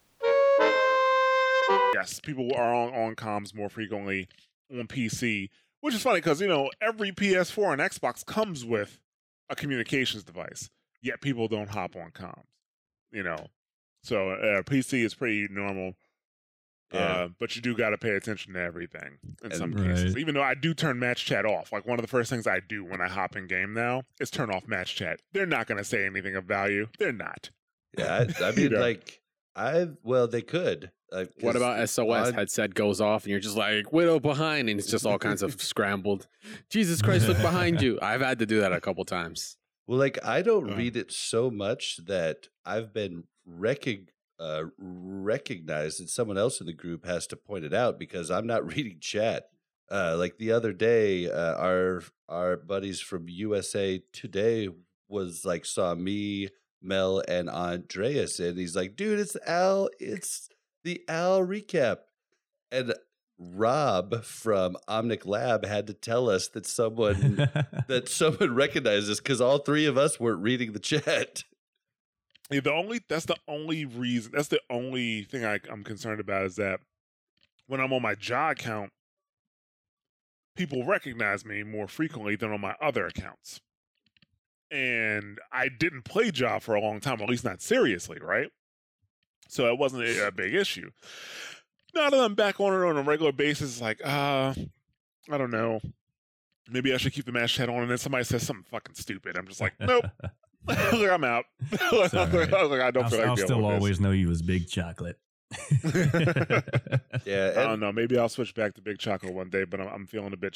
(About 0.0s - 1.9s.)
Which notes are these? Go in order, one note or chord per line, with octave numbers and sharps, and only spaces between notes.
A#4 C#5
D#4 A4 C5
C5
G4 B4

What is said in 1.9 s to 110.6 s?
Yes. People are on, on comms more frequently on PC, which is funny because, you know, every PS4 and Xbox comes with a communications device, yet people don't hop on comms, you know. So uh, PC is pretty normal. Yeah. Uh, but you do got to pay attention to everything in And- some cases. Right. Even though I do turn match chat off. Like one of the first things I do when I hop in game now is turn off match chat. They're not going to say anything of value. They're not. Yeah, I, I You mean, know. like, I well, they could. Uh, 'cause What about SOS on- headset goes off and you're just like widow behind and it's just all kinds of scrambled. Jesus Christ, look behind you. I've had to do that a couple times. Well, like I don't Uh. read it so much that I've been recog- uh, recognized that someone else in the group has to point it out because I'm not reading chat. Uh, like the other day, uh, our our buddies from USA Today was like saw me, Mel, and Andreas, and he's like, "Dude, it's Al. It's the Al recap." And Rob from Omnic Lab had to tell us that someone that someone recognized us because all three of us weren't reading the chat. The only that's the only reason that's the only thing I, I'm concerned about is that when I'm on my jaw account, people recognize me more frequently than on my other accounts. And I didn't play jaw for a long time, at least not seriously, right? So it wasn't a, a big issue. Now that I'm back on it on a regular basis, like, uh, I don't know. Maybe I should keep the match chat on, and then somebody says something fucking stupid. I'm just like, nope. Look, I'm out. I was like. I don't I'll, feel like I'll still with always know you as Big Chocolate. Yeah, this. I don't know. Maybe I'll switch back to Big Chocolate one day, but I'm, I'm feeling a bit